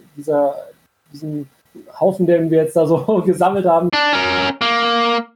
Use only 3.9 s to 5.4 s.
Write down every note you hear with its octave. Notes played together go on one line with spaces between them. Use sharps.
D4
C#4 A#4
A#3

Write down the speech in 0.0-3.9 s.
dieser, diesem Haufen, den wir jetzt da so gesammelt haben.